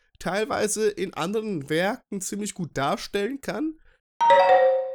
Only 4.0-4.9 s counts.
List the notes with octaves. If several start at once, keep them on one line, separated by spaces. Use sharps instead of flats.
A#5
C#5
F#5
C5